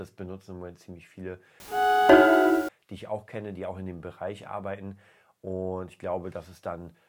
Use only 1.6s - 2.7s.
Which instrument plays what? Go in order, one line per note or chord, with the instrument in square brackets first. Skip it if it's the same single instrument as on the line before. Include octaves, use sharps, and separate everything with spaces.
[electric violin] G#4 F#5
[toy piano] D#4 F#4 C#5 [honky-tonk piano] E4 F6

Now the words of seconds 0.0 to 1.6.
Das benutzen im Moment ziemlich viele,